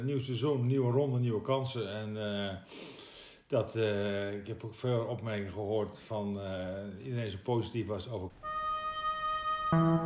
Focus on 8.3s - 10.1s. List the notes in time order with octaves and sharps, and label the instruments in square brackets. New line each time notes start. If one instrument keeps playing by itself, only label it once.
[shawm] D#5
[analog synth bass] E3